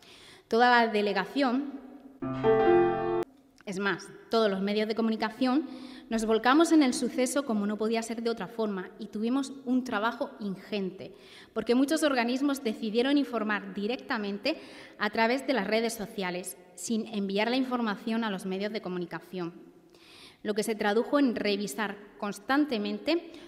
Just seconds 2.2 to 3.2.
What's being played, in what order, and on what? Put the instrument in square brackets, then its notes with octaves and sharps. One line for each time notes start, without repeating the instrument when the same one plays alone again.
[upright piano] C3
[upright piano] A3 [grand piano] G4
[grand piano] G4
[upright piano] F3 [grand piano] F4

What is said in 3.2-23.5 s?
es más, todos los medios de comunicación, nos volcamos en el suceso como no podía ser de otra forma y tuvimos un trabajo ingente, porque muchos organismos decidieron informar directamente a través de las redes sociales, sin enviar la información a los medios de comunicación, lo que se tradujo en revisar constantemente